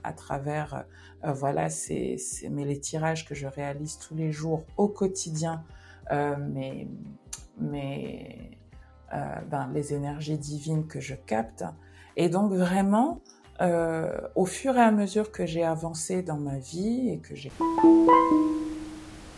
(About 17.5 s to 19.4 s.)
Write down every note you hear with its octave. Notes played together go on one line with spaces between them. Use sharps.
E4 B5
A5
E4
B4 B5
C6
D#4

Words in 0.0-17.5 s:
à travers voilà ces, ces mais les tirages que je réalise tous les jours au quotidien euh, mais, mais euh, ben, les énergies divines que je capte. Et donc vraiment, euh, au fur et à mesure que j'ai avancé dans ma vie et que j'ai